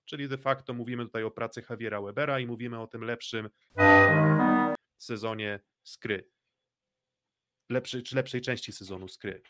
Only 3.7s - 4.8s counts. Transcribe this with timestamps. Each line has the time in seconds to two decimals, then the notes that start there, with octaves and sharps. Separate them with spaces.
3.77 G2 F3 C4 G4 B4 D#5
4.06 D#2 D#3 G#3
4.34 D#3 G3 B3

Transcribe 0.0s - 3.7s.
czyli de facto mówimy tutaj o pracy Javiera Webera i mówimy o tym lepszym